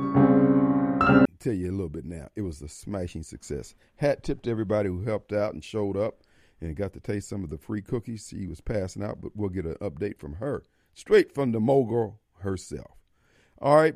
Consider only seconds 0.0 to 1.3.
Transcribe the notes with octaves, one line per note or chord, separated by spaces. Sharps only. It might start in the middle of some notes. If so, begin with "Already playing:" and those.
Already playing: C#3 G3 C#6
C#2 C#3 G3 C4
E6
C#3 G3 C4 F6